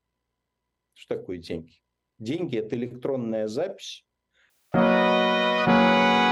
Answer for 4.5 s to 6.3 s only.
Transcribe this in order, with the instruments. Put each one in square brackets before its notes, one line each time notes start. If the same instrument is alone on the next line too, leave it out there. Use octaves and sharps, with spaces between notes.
[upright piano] F#3 A#3 [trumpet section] B3 F#4 B4 D#5
[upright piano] F#3 A#3 [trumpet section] C#4 G#4 B4 F#5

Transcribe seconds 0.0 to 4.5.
Что такое деньги? Деньги– это электронная запись